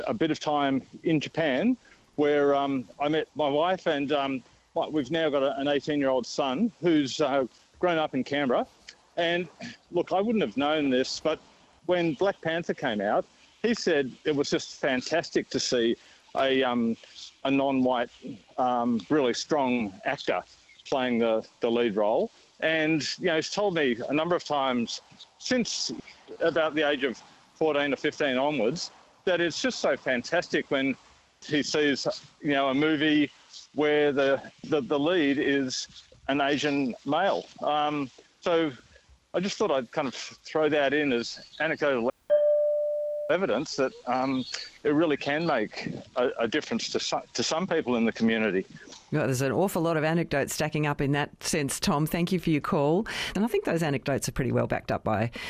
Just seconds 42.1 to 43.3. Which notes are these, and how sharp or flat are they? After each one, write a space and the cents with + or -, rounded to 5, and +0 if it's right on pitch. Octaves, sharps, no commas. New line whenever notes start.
D5 +15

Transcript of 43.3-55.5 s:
evidence that um, it really can make a, a difference to some, to some people in the community. Well, there's an awful lot of anecdotes stacking up in that sense, Tom. Thank you for your call. And I think those anecdotes are pretty well backed up by